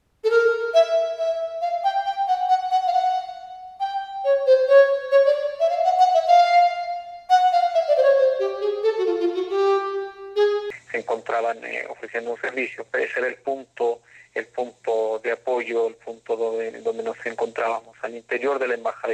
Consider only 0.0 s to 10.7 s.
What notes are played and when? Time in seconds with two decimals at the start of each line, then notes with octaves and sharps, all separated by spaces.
0.24 A4
0.30 A#4
0.74 E5
1.18 E5
1.62 F5
1.84 G5
2.06 G5
2.28 F#5
2.49 F#5
2.71 F#5
2.87 F5
2.93 F#5
3.80 G5
4.24 C#5
4.46 C5
4.68 C#5
5.11 C#5
5.26 D5
5.60 E5
5.70 F5
5.84 F#5
5.99 F#5
6.14 E5
6.28 F5
7.30 F#5
7.52 F5
7.75 E5
7.88 D5
7.97 C5
8.03 C#5
8.18 C5
8.39 G4
8.61 G#4
8.83 A4
8.98 F#4
9.06 F4
9.20 F4
9.35 F#4
9.50 G4
10.36 G#4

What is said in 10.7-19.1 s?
se encontraban eh, ofreciendo un servicio. Ese era el punto, el punto de apoyo, el punto donde, donde nos encontrábamos, al interior de la embajada